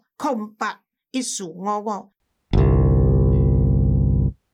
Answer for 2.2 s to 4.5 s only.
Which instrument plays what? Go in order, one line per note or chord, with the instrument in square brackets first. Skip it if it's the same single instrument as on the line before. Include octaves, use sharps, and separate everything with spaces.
[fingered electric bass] G1 C2